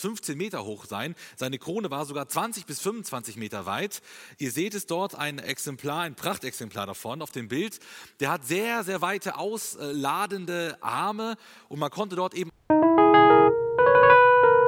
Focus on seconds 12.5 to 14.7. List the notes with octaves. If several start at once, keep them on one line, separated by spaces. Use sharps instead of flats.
D#4
E4
G#4
G#4
A#4
B4
C#5
B4
C#5
B4
A#4